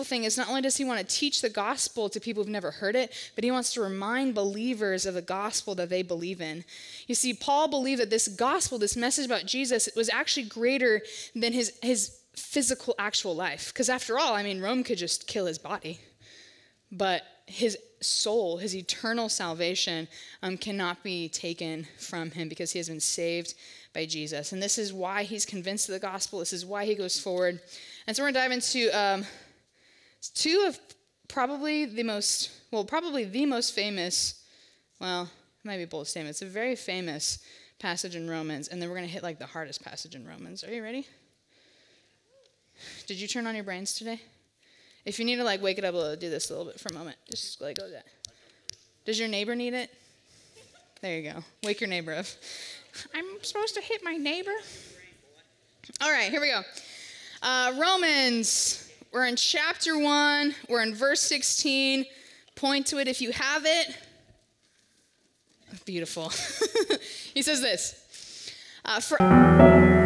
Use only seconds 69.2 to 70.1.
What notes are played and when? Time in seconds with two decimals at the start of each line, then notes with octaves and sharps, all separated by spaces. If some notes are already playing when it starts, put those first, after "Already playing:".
Already playing: F#3 G5
69.31 E2
69.59 F#3 E5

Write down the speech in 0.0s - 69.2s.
thing is, not only does he want to teach the gospel to people who've never heard it, but he wants to remind believers of the gospel that they believe in. You see, Paul believed that this gospel, this message about Jesus, was actually greater than his, his physical, actual life. Because after all, I mean, Rome could just kill his body. But his soul, his eternal salvation, um, cannot be taken from him because he has been saved by Jesus. And this is why he's convinced of the gospel. This is why he goes forward. And so we're going to dive into um, two of probably the most, well, probably the most famous, well, it might be bold statement. It's a very famous passage in Romans. And then we're going to hit like the hardest passage in Romans. Are you ready? Did you turn on your brains today? If you need to like wake it up a little, do this a little bit for a moment. Just like go that. Does your neighbor need it? There you go. Wake your neighbor up. I'm supposed to hit my neighbor. All right, here we go. Uh, Romans. We're in chapter one. We're in verse 16. Point to it if you have it. Beautiful. he says this uh, For